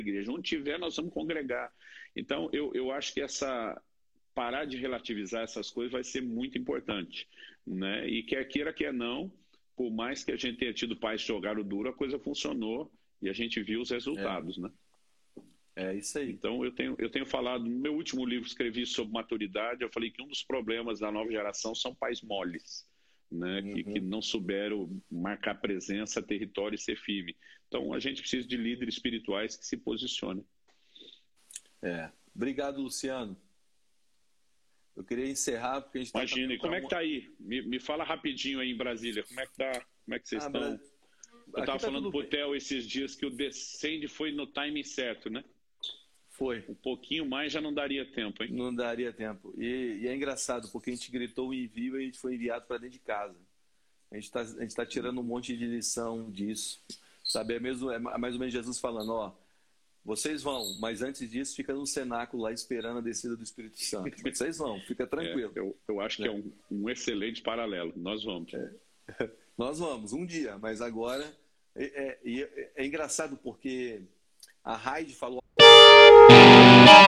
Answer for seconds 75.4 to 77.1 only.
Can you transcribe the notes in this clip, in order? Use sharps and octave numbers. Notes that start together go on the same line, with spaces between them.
G#4 A#4 D5
B2 G3
D#4 D5 D#5 G#5 B5